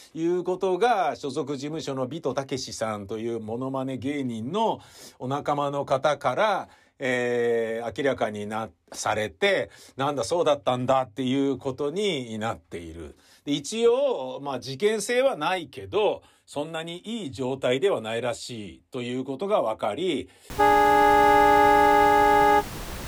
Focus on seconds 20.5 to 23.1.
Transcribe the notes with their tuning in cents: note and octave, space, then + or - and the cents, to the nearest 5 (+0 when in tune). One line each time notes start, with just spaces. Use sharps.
D4 +0 G#4 +0